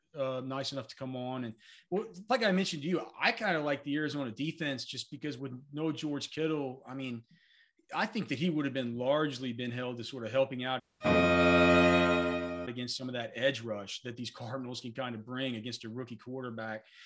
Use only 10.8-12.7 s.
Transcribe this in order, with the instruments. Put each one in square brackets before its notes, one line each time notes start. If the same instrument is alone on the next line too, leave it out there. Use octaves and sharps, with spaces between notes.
[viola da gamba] F2 D#5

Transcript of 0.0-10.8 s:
uh, nice enough to come on. And well, like I mentioned to you, I kind of like the Arizona defense just because with no George Kittle, I mean, I think that he would have been largely been held to sort of helping out